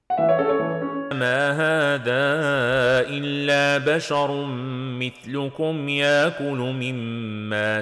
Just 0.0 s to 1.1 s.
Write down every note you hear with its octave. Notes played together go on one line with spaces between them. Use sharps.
F#5
E3 E5
C#5
C#4 A4
C#5
E3
C#4